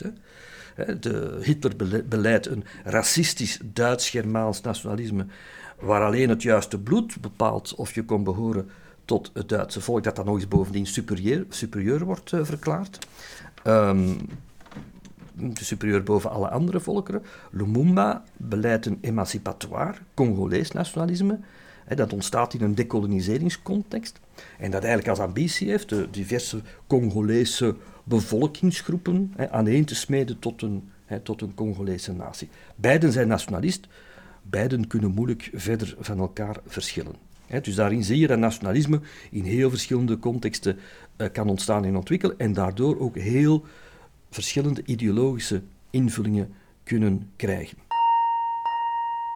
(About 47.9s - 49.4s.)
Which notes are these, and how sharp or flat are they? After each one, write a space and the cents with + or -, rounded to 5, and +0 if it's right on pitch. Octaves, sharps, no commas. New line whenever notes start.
A#5 -10
A#5 +0